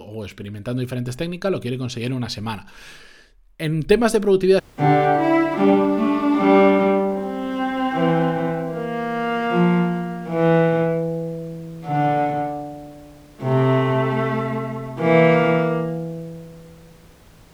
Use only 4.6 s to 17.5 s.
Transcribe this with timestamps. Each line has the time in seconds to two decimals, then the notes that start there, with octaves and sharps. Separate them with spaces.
4.79 D3 G4
5.18 E4
5.58 G3 D4
5.97 A3
6.36 G3
7.14 C4
7.93 E3
8.72 A#3
9.50 F3
10.29 E3
11.86 D3
13.42 C3 A3
15.00 E3 A#3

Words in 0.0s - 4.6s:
o experimentando diferentes técnicas, lo quiere conseguir en una semana. ¿En temas de productividad